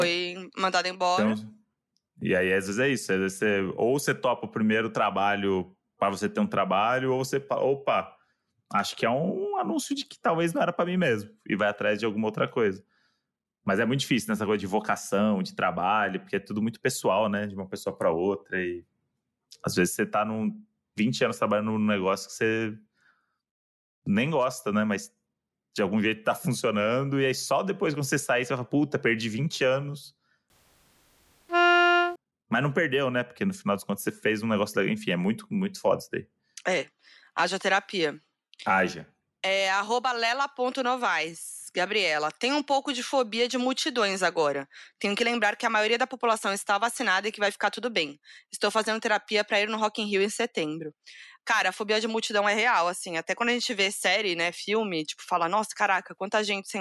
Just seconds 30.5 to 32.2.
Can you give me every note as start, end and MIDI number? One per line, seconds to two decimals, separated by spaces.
31.52 32.10 65